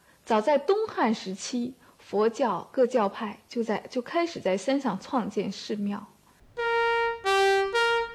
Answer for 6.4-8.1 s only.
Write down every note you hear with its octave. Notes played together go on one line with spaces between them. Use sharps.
A#4
G4
A#4